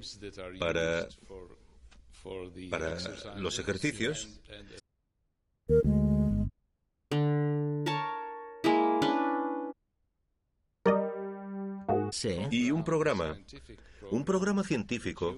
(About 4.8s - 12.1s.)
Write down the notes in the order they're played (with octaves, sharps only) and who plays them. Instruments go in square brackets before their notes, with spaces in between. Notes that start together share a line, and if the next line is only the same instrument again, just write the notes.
[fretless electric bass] D#2 [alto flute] A#4
[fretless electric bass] D2 [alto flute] G#3
[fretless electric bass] G1
[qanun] D3
A#4 C#5 A5
G#3 A#3 E4
C#4 D4 B4
[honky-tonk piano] G3 [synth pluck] A#4 D5 D#5
[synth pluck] G#2 A#3 [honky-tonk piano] F#4 G#4